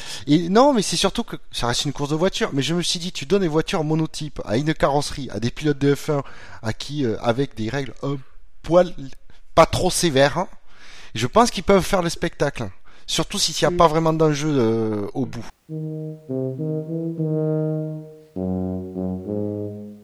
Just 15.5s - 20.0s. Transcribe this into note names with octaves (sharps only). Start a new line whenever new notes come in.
D#3
C3
D#3
E3
D#3
F#2
F#2
G#2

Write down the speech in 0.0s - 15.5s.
Et non, mais c'est surtout que ça reste une course de voiture. Mais je me suis dit, tu donnes des voitures monotype à une carrosserie, à des pilotes de F1, à qui euh, avec des règles un poil pas trop sévères. hein, je pense qu'ils peuvent faire le spectacle. Surtout s'il n'y a Mm. pas vraiment d'enjeu euh, au bout.